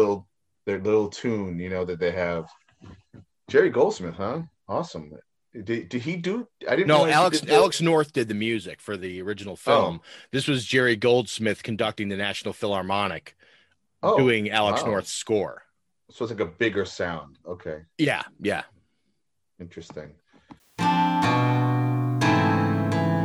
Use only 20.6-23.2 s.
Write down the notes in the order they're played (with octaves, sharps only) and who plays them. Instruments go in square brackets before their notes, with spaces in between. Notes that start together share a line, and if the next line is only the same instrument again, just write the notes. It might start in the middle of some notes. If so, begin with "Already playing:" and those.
[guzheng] F3 C4 D4
B2 F4 F#4
G#2 C#3 E3 A3 C4 E4
E3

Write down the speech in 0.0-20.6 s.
Little, their little tune, you know, that they have. Jerry Goldsmith, huh? Awesome. Did, did he do? I didn't. Know? No, Alex Alex North did the music for the original oh. film. Oh. This was Jerry Goldsmith conducting the National Philharmonic, Oh, doing Alex wow. North's score. So it's like a bigger sound. Okay, Yeah, yeah. interesting.